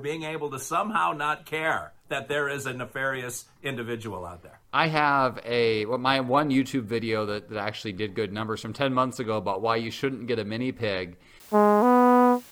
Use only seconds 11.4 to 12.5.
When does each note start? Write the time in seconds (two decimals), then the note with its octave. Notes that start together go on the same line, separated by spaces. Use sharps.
11.53 G#3
11.82 B3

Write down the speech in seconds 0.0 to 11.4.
being able to somehow not care that there is a nefarious individual out there. I have a well, my one YouTube video that, that actually did good numbers from ten months ago about why you shouldn't get a mini pig.